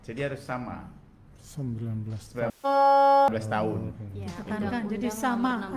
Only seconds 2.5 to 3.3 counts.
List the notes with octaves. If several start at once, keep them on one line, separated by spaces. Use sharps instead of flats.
C#4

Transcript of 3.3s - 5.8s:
tahun. Ya, Tekankan, Undang-Undang jadi sama 16.